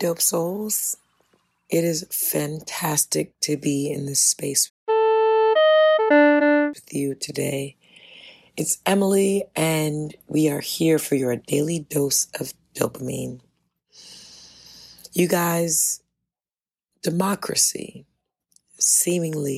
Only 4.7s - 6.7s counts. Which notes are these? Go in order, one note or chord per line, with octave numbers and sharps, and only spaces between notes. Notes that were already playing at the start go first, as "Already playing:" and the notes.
A4
D#5
A4
D4
D4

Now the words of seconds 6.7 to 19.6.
with you today. It's Emily, and we are here for your daily dose of dopamine. You guys, democracy seemingly